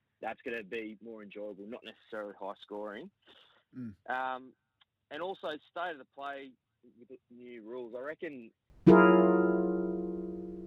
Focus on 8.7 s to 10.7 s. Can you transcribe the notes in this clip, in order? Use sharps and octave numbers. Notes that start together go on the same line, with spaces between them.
F#3 E4 F4 G#4 A#4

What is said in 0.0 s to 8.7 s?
that's going to be more enjoyable, not necessarily high scoring. Mm. Um, and also state of the play with the new rules. I reckon